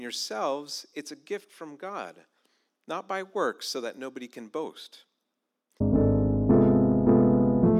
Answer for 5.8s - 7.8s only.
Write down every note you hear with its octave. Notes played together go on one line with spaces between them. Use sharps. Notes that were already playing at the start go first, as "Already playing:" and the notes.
Already playing: G#1 G#2 G#3 D4
G#1 G#2 G#3 D4 A4
C3 G#3 B3 F4 A4
C3 G#3 B3 F4 A4
F3 A3